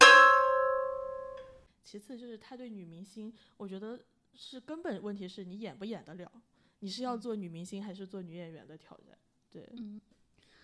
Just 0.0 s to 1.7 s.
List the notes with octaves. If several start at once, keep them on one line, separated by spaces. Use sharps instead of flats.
C5 C#5 E6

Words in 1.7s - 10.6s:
其次就是他对女明星，我觉得是根本问题是你演不演得了。你是要做女明星还是做女演员的挑战？对，嗯，